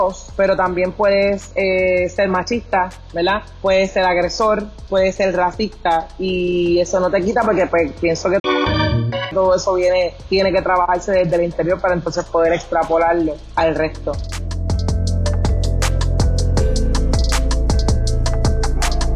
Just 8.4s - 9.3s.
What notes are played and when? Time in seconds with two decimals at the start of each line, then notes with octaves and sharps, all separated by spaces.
8.44 D4 F#4 B4 C#6 D6
8.66 D#2 G#2 D#4 D5 D6 G6
8.90 A#2
9.12 C#5 F#5 B5